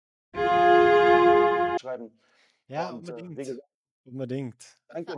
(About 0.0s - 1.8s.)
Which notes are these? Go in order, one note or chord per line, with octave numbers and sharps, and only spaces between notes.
F4 G#4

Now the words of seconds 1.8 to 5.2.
schreiben. ja, und, äh, unbedingt. wie gesagt, unbedingt. danke dir.